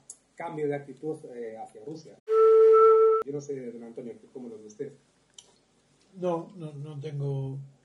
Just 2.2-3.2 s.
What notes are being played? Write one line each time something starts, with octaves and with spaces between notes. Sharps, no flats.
A4